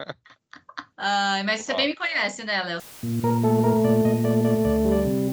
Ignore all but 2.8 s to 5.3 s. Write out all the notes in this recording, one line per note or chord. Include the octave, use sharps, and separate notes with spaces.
A#2
A#2 A#4
A3 A4
A3 A#4
A#2 D5
A#2 D#5
A3 D5
A3 D5
D2 D5
G3
D5
C3